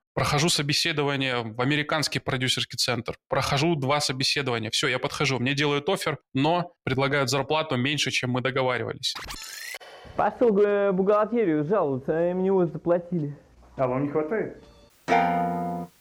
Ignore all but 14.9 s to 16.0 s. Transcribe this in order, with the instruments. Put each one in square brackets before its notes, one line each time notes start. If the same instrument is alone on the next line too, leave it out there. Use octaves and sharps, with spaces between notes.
[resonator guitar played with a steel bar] F2 F3 B3 A#4 F5 G5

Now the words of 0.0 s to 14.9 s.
Прохожу собеседование в американский продюсерский центр. Прохожу два собеседования. Все, я подхожу. Мне делают офер, но предлагают зарплату меньше, чем мы договаривались. Пошел в бухгалтерию жаловаться, а мне вот заплатили. А вам не хватает?